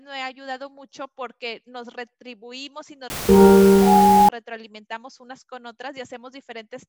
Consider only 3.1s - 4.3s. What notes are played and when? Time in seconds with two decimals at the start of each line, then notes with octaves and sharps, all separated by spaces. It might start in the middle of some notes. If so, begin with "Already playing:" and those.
3.29 G3 G4 A#4
3.82 F#5 G#5